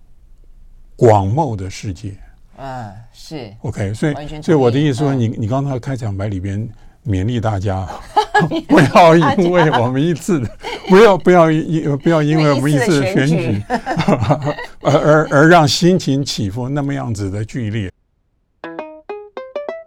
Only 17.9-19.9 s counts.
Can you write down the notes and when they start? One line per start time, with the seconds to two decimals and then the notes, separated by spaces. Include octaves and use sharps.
18.64 E3
18.79 D#4
19.09 G#4
19.37 C5
19.56 D5
19.68 E5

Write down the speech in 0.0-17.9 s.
广袤的世界。啊，是 OK，所以所以我的意思说，你你刚才开场白里边。勉励大家，不要因为我们一次的，不要不要因不要因为我们一次的选举，而而而让心情起伏那么样子的剧烈。